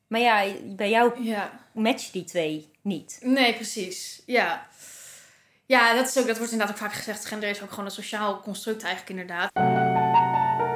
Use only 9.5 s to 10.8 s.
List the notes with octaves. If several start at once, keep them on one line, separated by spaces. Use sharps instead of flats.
C3 F#3 A3 F#5
F#5
A5
A#5
A5
A#4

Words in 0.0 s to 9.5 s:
Maar ja, bij jou ja. matchen die twee niet. Nee, precies. Ja. Ja, dat, is ook, dat wordt inderdaad ook vaak gezegd. Gender is ook gewoon een sociaal construct eigenlijk inderdaad.